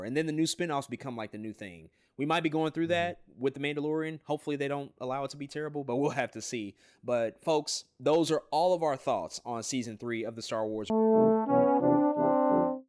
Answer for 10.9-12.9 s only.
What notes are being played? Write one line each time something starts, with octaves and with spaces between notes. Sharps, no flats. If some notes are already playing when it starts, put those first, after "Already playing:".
Already playing: A3
E2 C3 D#3 G3
E2 B2 F#3 B3 C#4
E2 C3 F3 C4 D4
E2 C3 E3 C4 D4
F2 D3 G3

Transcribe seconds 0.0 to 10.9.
And then the new spin-offs become like the new thing. We might be going through mm-hmm. that with The Mandalorian. Hopefully they don't allow it to be terrible, but we'll have to see. But folks, those are all of our thoughts on season 3 of the Star Wars